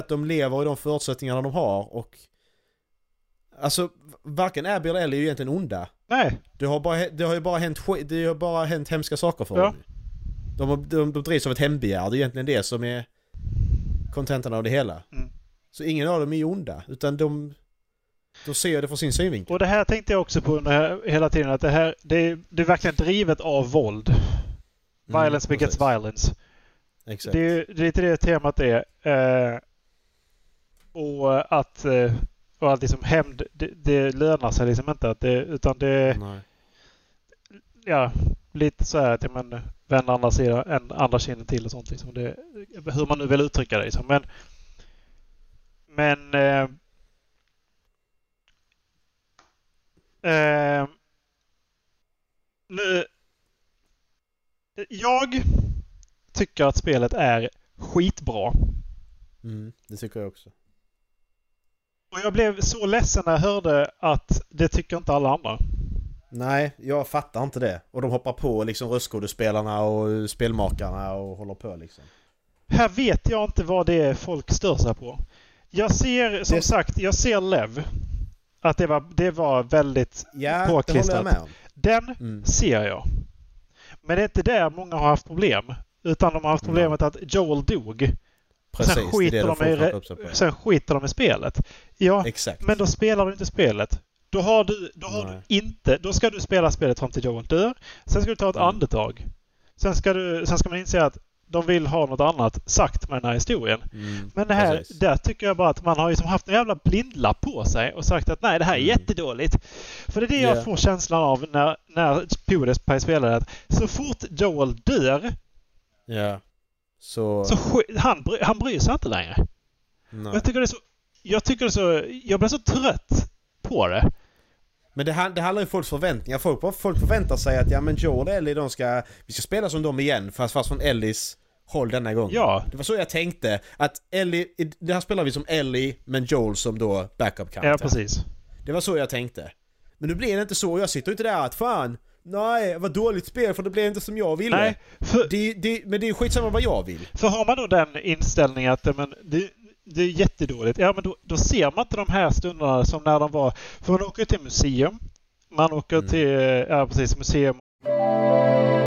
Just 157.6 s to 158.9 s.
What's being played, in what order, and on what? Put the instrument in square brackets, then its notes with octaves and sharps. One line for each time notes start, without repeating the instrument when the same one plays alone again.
[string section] C3 A3 E4 [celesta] D5
[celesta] G5
E5
D5
C5
C5